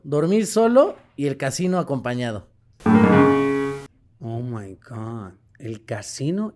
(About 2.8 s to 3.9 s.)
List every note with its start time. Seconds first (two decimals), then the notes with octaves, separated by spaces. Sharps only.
2.86 A2
2.95 A#3
3.03 G#2
3.12 C#3